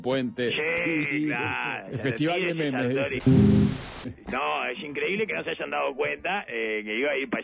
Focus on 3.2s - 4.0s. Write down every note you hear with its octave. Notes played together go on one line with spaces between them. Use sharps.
E2 G#2 C3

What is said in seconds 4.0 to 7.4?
No, es increíble que no se hayan dado cuenta eh, que iba a ir para